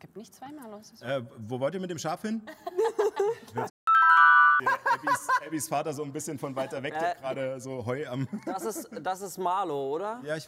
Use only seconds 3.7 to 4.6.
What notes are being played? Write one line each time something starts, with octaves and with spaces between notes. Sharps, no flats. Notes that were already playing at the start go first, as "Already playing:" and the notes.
E6
G6
B5
F#6
D6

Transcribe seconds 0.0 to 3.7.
gibt nicht zweimal los. Äh, wo wollt ihr mit dem Schaf hin? Hört